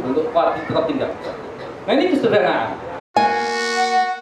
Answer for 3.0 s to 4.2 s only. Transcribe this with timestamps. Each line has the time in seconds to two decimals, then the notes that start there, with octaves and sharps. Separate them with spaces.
3.16 A#3 F#4 G#5
3.76 F#5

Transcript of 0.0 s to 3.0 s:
untuk tetap tinggal. Nah ini kesederhanaan.